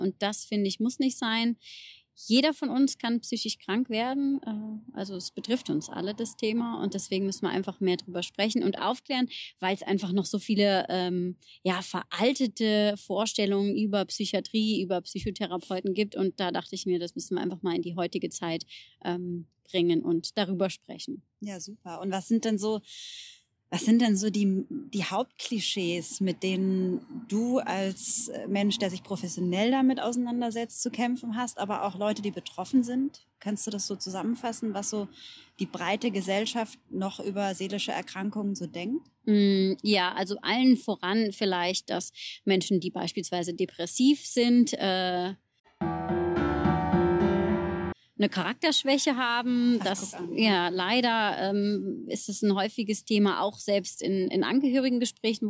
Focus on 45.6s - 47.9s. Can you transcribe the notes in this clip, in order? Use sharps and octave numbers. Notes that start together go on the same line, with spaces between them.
E2 E3
F2 F3
D2 D3
E2 E3
F2 F3
G2 G3
G2 G3